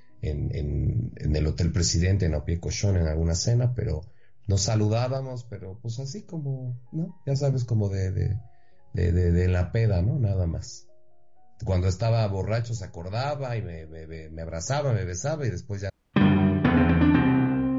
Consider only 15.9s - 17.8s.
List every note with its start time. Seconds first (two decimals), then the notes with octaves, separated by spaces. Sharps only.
16.16 F#2 D3 G3
16.64 E2 D3 B3
16.77 C4
16.89 C4
17.01 D4
17.14 C2 B2 C4